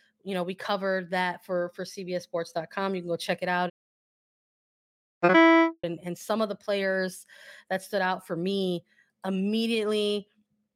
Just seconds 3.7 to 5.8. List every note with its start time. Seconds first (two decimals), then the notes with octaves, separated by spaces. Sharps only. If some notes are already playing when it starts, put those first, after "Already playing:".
5.23 F3
5.29 F#3
5.34 E4